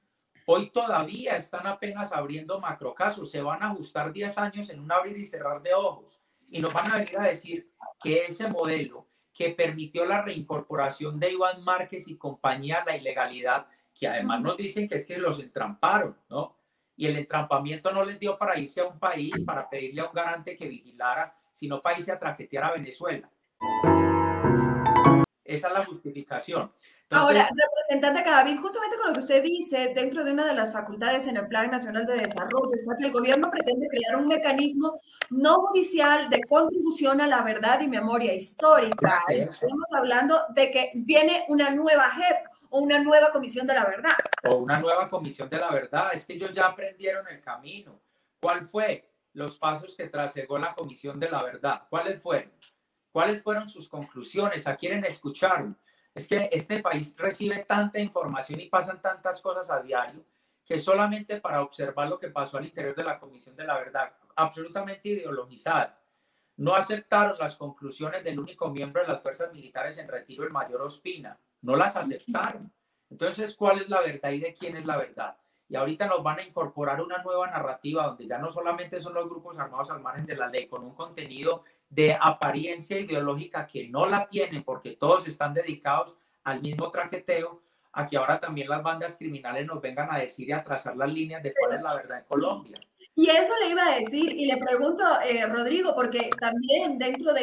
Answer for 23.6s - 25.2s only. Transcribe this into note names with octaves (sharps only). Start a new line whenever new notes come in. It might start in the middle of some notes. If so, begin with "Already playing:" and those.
Already playing: A5 B5
F#2 E3
C#2 B2
A5
B5
C#3 E3 C#6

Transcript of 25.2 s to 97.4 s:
Esa es la justificación. Ahora, representante Cadavid, justamente con lo que usted dice, dentro de una de las facultades en el Plan Nacional de Desarrollo está que el gobierno pretende crear un mecanismo no judicial de contribución a la verdad y memoria histórica. Estamos hablando de que viene una nueva JEP o una nueva comisión de la verdad. O una nueva comisión de la verdad. Es que ellos ya aprendieron el camino. ¿Cuál fue los pasos que trasegó la comisión de la verdad? ¿Cuáles fueron? ¿Cuáles fueron sus conclusiones? ¿A quieren escuchar? Es que este país recibe tanta información y pasan tantas cosas a diario que solamente para observar lo que pasó al interior de la Comisión de la Verdad, absolutamente ideologizada, no aceptaron las conclusiones del único miembro de las fuerzas militares en retiro, el mayor Ospina. No las aceptaron. Entonces, ¿cuál es la verdad y de quién es la verdad? Y ahorita nos van a incorporar una nueva narrativa donde ya no solamente son los grupos armados al margen de la ley, con un contenido de apariencia ideológica que no la tienen porque todos están dedicados al mismo traqueteo, a que ahora también las bandas criminales nos vengan a decir y a trazar las líneas de cuál es la verdad en Colombia. Y eso le iba a decir, y le pregunto, eh, Rodrigo, porque también dentro de